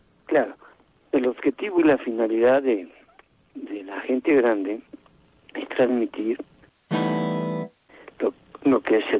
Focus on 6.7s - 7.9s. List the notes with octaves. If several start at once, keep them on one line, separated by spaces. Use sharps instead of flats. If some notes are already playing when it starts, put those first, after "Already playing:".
E3 G3 A3 B3 D#4 E4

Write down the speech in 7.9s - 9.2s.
lo, lo que es